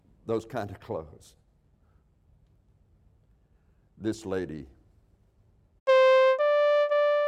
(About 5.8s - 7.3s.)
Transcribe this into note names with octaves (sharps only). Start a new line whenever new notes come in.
C5
D5
D5